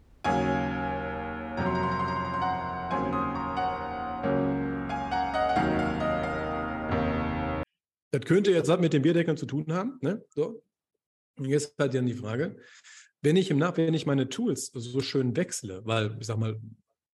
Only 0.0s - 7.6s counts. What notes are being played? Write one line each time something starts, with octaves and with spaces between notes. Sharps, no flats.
D#2 C#3 F#3 F5 G#5
F2 C3 F#3 A#5
C6
A#5
C6
A#5
C6
A#5
C6
A#5
C6
F#5 A#5
D#2 C#3 F#3 C4 G#5 C6
C6 D#6
A#5 C#6
F#5 A#5
C#2 C#3 F#3 A#3 C#4
F5 G#5
F#5 A#5
D#5 F#5
F#5
F1 D#2 D#3 F#3 F5
F5
D#5
F5
F1 D#2 D#3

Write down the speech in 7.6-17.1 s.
das könnte jetzt mit den Bierdeckeln zu tun haben. Ne? So. Und jetzt halt dann die Frage, wenn ich im Nach, wenn ich meine Tools so schön wechsle, weil ich sag mal,